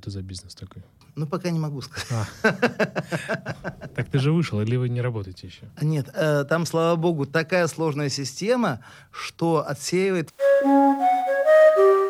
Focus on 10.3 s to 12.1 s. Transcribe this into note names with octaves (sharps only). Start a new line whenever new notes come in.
C#5
C#4
F#5
C#5
D#5
G4